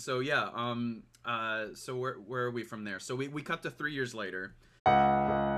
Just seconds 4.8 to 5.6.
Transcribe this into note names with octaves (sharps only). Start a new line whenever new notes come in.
C#2 F#5
C#2